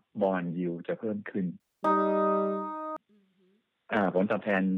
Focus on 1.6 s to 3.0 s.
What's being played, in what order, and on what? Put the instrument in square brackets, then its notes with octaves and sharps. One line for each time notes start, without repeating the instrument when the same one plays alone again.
[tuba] G3 [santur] D#4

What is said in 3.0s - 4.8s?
อือฮึอ่า ผลตอบแทน